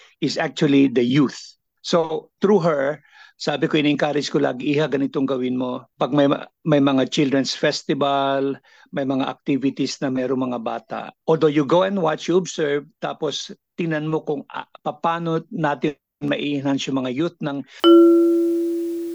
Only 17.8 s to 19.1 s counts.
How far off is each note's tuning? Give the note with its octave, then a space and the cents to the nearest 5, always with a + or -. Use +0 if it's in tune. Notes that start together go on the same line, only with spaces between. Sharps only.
E4 +45 C#5 +30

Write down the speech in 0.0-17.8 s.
is actually the youth. So, through her, sabi ko, in-encourage ko lagi, iha, ganitong gawin mo. Pag may, may mga children's festival, may mga activities na mayroong mga bata. Although you go and watch, you observe, tapos tinan mo kung uh, paano natin mai-enhance yung mga youth ng